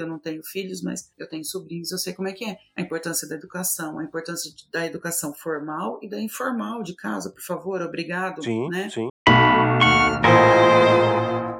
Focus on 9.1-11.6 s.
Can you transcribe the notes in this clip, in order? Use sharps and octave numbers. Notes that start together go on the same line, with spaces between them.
B1 A3 B5
D#2 F#5 C#6 F6
A1 A#2 G#3 A3 F4 A#4 C5 D#5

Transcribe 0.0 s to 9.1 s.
Eu não tenho filhos, mas eu tenho sobrinhos, eu sei como é que é. A importância da educação, a importância da educação formal e da informal de casa, por favor, obrigado, sim, né? Sim.